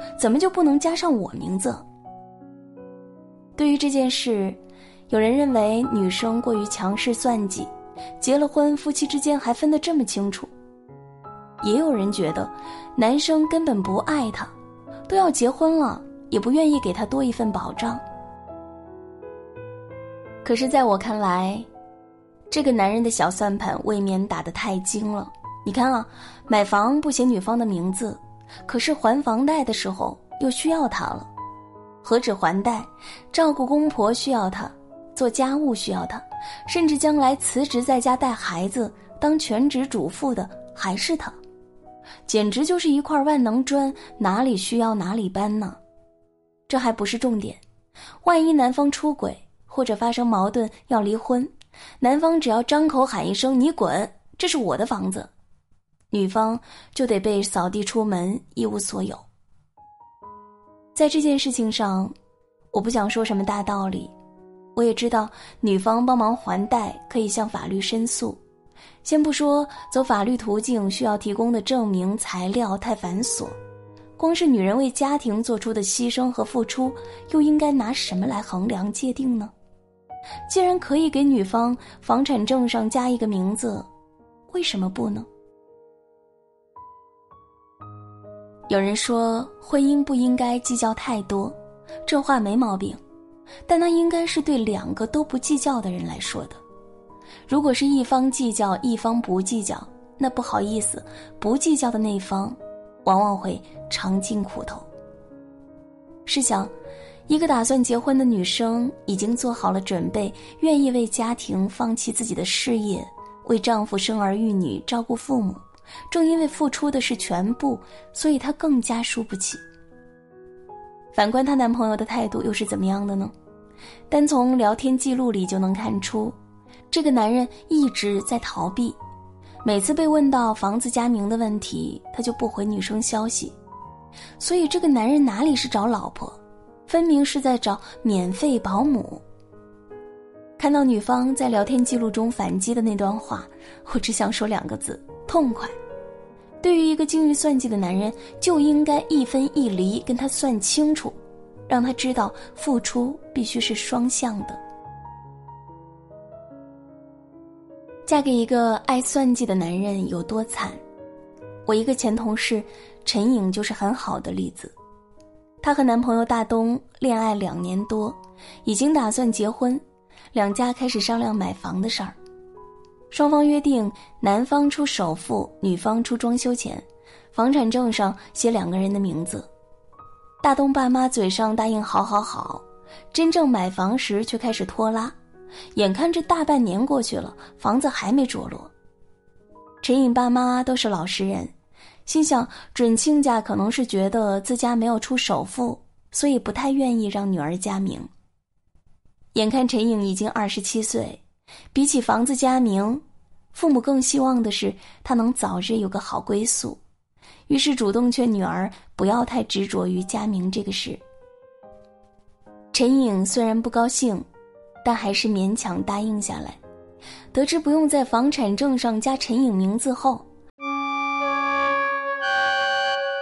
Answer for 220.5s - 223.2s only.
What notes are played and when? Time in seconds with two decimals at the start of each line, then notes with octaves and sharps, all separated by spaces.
220.61 C#4 D6
221.22 C#5
222.21 G5 F#6 G6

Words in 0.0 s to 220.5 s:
怎么就不能加上我名字？对于这件事，有人认为女生过于强势算计，结了婚夫妻之间还分得这么清楚；也有人觉得，男生根本不爱她，都要结婚了，也不愿意给她多一份保障。可是，在我看来，这个男人的小算盘未免打得太精了。你看啊，买房不写女方的名字，可是还房贷的时候又需要他了。何止还贷，照顾公婆需要他，做家务需要他，甚至将来辞职在家带孩子当全职主妇的还是他，简直就是一块万能砖，哪里需要哪里搬呢？这还不是重点，万一男方出轨或者发生矛盾要离婚。男方只要张口喊一声“你滚”，这是我的房子，女方就得被扫地出门，一无所有。在这件事情上，我不想说什么大道理，我也知道女方帮忙还贷可以向法律申诉，先不说走法律途径需要提供的证明材料太繁琐，光是女人为家庭做出的牺牲和付出，又应该拿什么来衡量界定呢？既然可以给女方房产证上加一个名字，为什么不呢？有人说婚姻不应该计较太多，这话没毛病，但那应该是对两个都不计较的人来说的。如果是一方计较，一方不计较，那不好意思，不计较的那方，往往会尝尽苦头。试想。一个打算结婚的女生已经做好了准备，愿意为家庭放弃自己的事业，为丈夫生儿育女、照顾父母。正因为付出的是全部，所以她更加输不起。反观她男朋友的态度又是怎么样的呢？单从聊天记录里就能看出，这个男人一直在逃避。每次被问到房子加名的问题，他就不回女生消息。所以这个男人哪里是找老婆？分明是在找免费保姆。看到女方在聊天记录中反击的那段话，我只想说两个字：痛快。对于一个精于算计的男人，就应该一分一厘跟他算清楚，让他知道付出必须是双向的。嫁给一个爱算计的男人有多惨？我一个前同事陈颖就是很好的例子。她和男朋友大东恋爱两年多，已经打算结婚，两家开始商量买房的事儿。双方约定男方出首付，女方出装修钱，房产证上写两个人的名字。大东爸妈嘴上答应好好好，真正买房时却开始拖拉，眼看着大半年过去了，房子还没着落。陈颖爸妈都是老实人，心想准亲家可能是觉得自家没有出首付，所以不太愿意让女儿加名。眼看陈颖已经二十七岁，比起房子加名，父母更希望的是她能早日有个好归宿。于是主动劝女儿不要太执着于佳名这个事。陈颖虽然不高兴，但还是勉强答应下来。得知不用在房产证上加陈颖名字后，